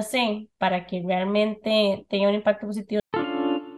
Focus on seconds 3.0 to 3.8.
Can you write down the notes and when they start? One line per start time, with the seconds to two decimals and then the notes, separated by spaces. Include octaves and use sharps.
3.14 A4
3.16 F4
3.19 D4
3.22 C#4
3.24 F5